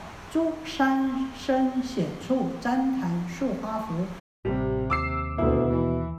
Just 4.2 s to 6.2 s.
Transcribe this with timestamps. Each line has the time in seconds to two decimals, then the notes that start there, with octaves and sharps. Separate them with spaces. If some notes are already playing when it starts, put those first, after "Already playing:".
4.45 A1 C3 G3
4.90 D#2 D6 E6 C7
5.38 D2 B2 E4
5.70 E3